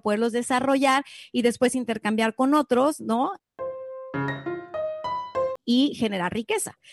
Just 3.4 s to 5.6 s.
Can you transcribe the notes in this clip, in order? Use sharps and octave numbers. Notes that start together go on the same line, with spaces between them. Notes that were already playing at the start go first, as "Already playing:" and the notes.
C5
C#3
A#6
F4
D#5
B5
C5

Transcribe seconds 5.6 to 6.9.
Y generar riqueza.